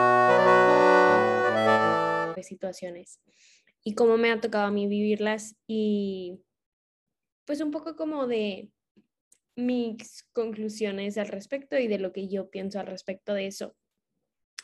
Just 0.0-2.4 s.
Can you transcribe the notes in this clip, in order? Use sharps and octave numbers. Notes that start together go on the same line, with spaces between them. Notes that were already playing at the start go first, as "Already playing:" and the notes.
Already playing: B2 F#4
F#3 B4
D5
F#4 B4
D4
A2
A2 D5
E5
A4 D5
E3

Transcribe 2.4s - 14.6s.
de situaciones. Y cómo me ha tocado a mí vivirlas y pues un poco como de mis conclusiones al respecto y de lo que yo pienso al respecto de eso.